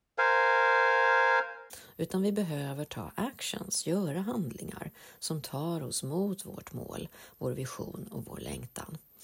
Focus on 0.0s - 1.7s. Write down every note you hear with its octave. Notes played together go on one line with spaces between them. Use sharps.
A#4 C5 F5 G#5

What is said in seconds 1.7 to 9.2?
Utan vi behöver ta actions, göra handlingar som tar oss mot vårt mål, vår vision och vår längtan.